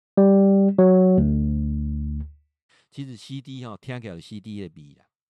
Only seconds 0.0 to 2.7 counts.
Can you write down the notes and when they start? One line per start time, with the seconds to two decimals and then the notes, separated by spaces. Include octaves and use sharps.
0.17 G3
0.79 F#3
1.18 D2